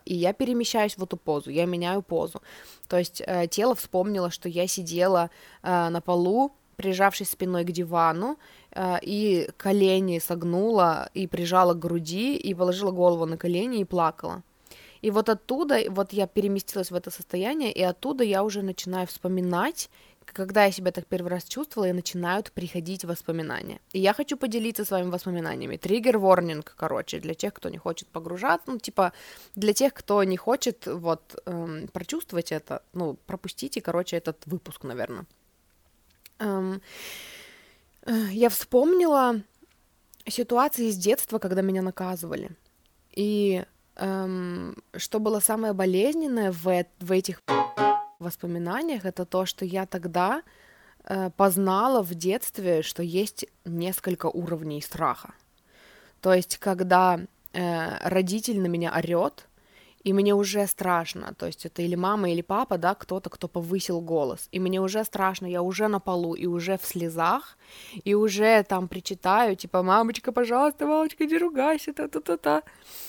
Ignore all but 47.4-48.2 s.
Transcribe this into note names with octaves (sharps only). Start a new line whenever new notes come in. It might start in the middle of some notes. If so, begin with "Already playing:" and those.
A#2 A#3 C#4 G#4 B4
G#3 C#4 G#4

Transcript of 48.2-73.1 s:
воспоминаниях, это то, что я тогда познала в детстве, что есть несколько уровней страха. То есть, когда э, родитель на меня орет, и мне уже страшно, то есть это или мама, или папа, да, кто-то, кто повысил голос, и мне уже страшно, я уже на полу, и уже в слезах, и уже там причитаю, типа, мамочка, пожалуйста, мамочка, не ругайся, та-та-та-та.